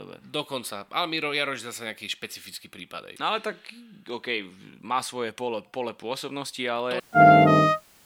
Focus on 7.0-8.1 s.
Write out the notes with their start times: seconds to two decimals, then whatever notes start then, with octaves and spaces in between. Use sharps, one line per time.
7.15 G2 D#3 A3 C4 F5
7.46 D#5